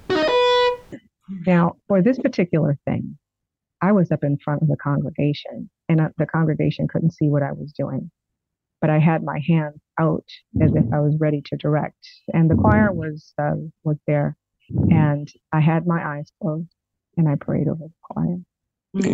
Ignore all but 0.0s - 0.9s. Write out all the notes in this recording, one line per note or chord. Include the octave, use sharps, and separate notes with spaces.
F#4
D#4
D#5
B4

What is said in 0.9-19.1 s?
Now, for this particular thing, I was up in front of the congregation, and uh, the congregation couldn't see what I was doing, but I had my hands out as if I was ready to direct, and the choir was uh, was there, and I had my eyes closed, and I prayed over the choir. Amen.